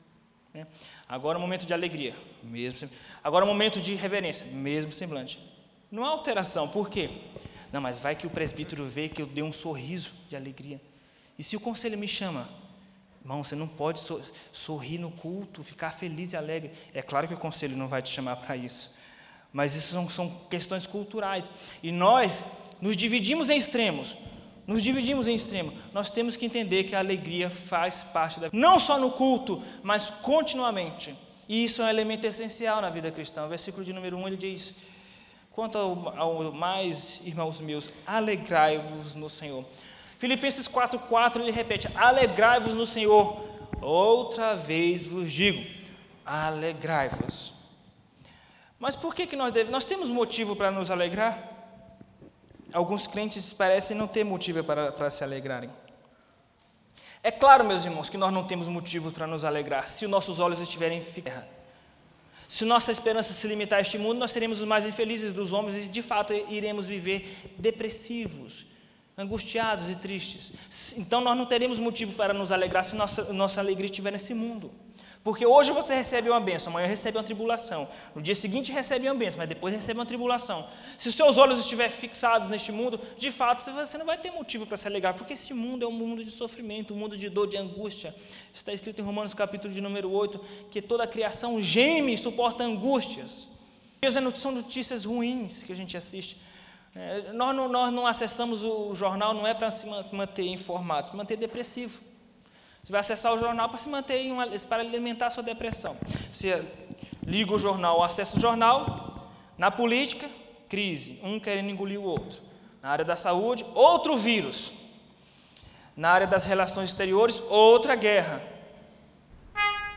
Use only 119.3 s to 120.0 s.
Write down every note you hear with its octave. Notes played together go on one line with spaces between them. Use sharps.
G#4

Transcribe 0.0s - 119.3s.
Né? Agora o momento de alegria, mesmo semblante. Agora o momento de reverência, mesmo semblante. Não há alteração, por quê? Não, mas vai que o presbítero vê que eu dei um sorriso de alegria. E se o conselho me chama, Irmão, você não pode sorrir no culto, ficar feliz e alegre. É claro que o conselho não vai te chamar para isso, mas isso são, são, questões culturais. E nós nos dividimos em extremos. Nos dividimos em extremos. Nós temos que entender que a alegria faz parte da não só no culto, mas continuamente. E isso é um elemento essencial na vida cristã. O versículo de número 1 ele diz: Quanto ao, ao mais, irmãos meus, alegrai-vos no Senhor. Filipenses 4,4 ele repete: Alegrai-vos no Senhor. Outra vez vos digo: alegrai-vos. Mas por que, que nós devemos? Nós temos motivo para nos alegrar? Alguns crentes parecem não ter motivo para, para se alegrarem. É claro, meus irmãos, que nós não temos motivo para nos alegrar se os nossos olhos estiverem em terra. Se nossa esperança se limitar a este mundo, nós seremos os mais infelizes dos homens e, de fato, iremos viver depressivos, angustiados e tristes. Então nós não teremos motivo para nos alegrar se nossa, nossa alegria estiver nesse mundo. Porque hoje você recebe uma bênção, amanhã recebe uma tribulação. No dia seguinte recebe uma bênção, mas depois recebe uma tribulação. Se os seus olhos estiverem fixados neste mundo, de fato você não vai ter motivo para se alegrar, porque esse mundo é um mundo de sofrimento, um mundo de dor, de angústia. Está escrito em Romanos capítulo de número 8, que toda a criação geme e suporta angústias. Não são notícias ruins que a gente assiste, é, nós, não, nós não acessamos o jornal não é para se manter informado, se manter depressivo. Você vai acessar o jornal para se manter uma, para alimentar a sua depressão. Você liga o jornal, acessa o jornal, na política, crise, um querendo engolir o outro. Na área da saúde, outro vírus. Na área das relações exteriores, outra guerra.